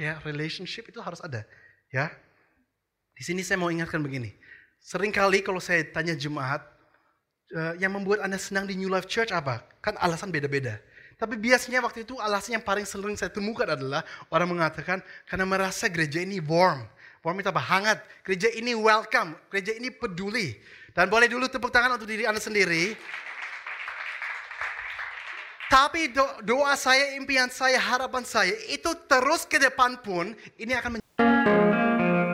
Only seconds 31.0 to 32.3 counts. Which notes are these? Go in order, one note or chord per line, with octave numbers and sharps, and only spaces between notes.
A#3 C#4
F3 G#3
A#3
F3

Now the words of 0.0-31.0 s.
Ya relationship itu harus ada. Ya. Di sini saya mau ingatkan begini. Seringkali kalau saya tanya jemaat, uh, yang membuat Anda senang di New Life Church apa? Kan alasan beda-beda. Tapi biasanya waktu itu alasan yang paling sering saya temukan adalah orang mengatakan karena merasa gereja ini warm. Warm itu apa? Hangat. Gereja ini welcome. Gereja ini peduli. Dan boleh dulu tepuk tangan untuk diri Anda sendiri. Tapi do doa saya, impian saya, harapan saya itu terus ke depan pun ini akan